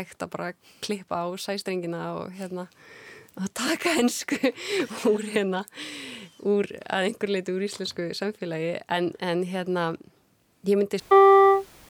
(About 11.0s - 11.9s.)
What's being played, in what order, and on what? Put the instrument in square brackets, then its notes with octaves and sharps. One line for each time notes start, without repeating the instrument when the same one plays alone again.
[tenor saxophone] G4